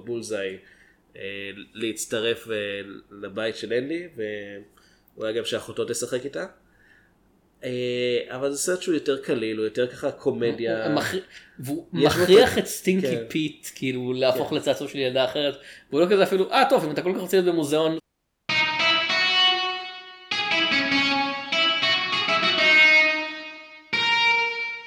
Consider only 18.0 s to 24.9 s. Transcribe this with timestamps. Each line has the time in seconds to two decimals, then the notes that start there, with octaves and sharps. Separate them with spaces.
18.50 D#4
18.80 E4
19.10 F#4
20.32 G#4
20.52 E4
20.72 C#4
20.92 C#4
21.53 E4
21.83 F#4
22.13 G#4
22.29 E4
22.43 F#4
22.59 D#4
23.94 A#4